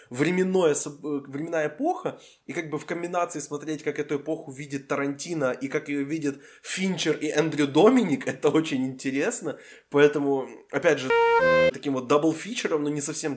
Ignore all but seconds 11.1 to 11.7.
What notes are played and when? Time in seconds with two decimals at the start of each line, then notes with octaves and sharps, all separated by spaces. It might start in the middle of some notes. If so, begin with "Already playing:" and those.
Already playing: A#4
11.40 E2 C5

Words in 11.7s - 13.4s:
таким вот double feature ом, но не совсем